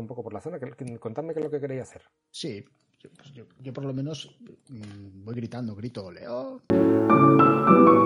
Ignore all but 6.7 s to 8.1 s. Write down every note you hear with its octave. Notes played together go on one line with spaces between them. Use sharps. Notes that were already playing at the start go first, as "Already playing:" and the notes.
Already playing: A2 F#3 A3 C#4
C#3 E3 A3 D6
E6
A2 E3 G3 B3 D6
C#6